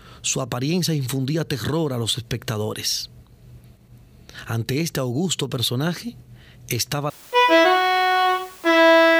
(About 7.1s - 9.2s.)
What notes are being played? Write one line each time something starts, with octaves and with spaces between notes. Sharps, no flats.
B4
E4
F#4
E4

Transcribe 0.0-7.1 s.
Su apariencia infundía terror a los espectadores. Ante este augusto personaje estaba